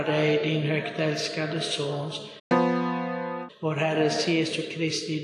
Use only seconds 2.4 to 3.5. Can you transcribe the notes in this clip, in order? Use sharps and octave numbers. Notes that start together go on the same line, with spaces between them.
F3 B3